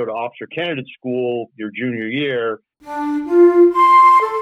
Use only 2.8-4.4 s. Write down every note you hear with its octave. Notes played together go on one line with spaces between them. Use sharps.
D4
F4
C6
A4